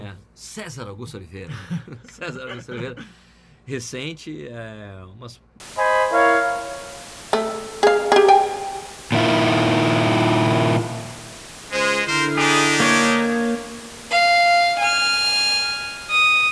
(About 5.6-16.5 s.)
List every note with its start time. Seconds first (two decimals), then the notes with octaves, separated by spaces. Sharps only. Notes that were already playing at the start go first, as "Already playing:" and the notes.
5.78 C5 D#5 G#5 B5
6.12 E4 A#4 C#5 F5
7.33 A3
7.83 G#4 F5
8.12 G4 G#4
8.28 G5 G#5
9.12 A#2 D#3 E4 F4
11.72 C#2 G#3 C5
12.08 D3 E4 A#4 C5
12.37 D4 D#4 G4 G#4
12.80 A#3 C#5
14.11 F5
14.80 G#5 F6
16.10 D#6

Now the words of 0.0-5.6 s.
é. César Augusto Oliveira. César Augusto Oliveira. Recente, é, umas